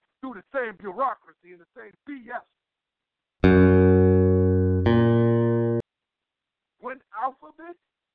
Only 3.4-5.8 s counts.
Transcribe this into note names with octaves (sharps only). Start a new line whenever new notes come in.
F#2
A#2